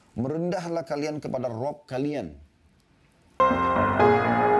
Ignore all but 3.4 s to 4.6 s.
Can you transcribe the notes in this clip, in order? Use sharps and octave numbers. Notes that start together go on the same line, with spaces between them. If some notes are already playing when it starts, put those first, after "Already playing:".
Already playing: C2 C5 C6
F2
G1
A#2 G#4 G#5
A#1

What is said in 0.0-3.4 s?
merendahlah kalian kepada Rob kalian.